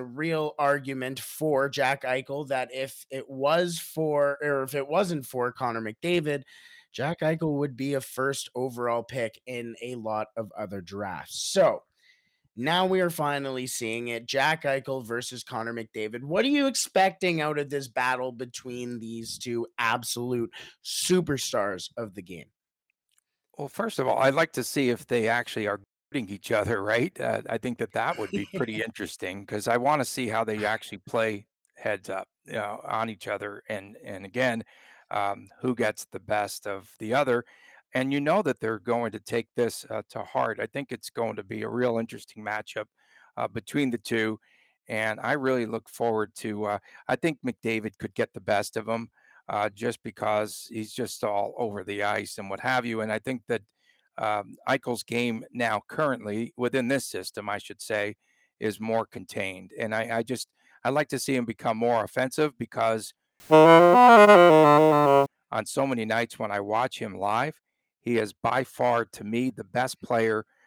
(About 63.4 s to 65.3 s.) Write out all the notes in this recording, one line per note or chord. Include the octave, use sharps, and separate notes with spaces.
D#3
E3
F3
B3
A#3
G#3
G#3
F3
D#3
D3
D#3
D3
C#3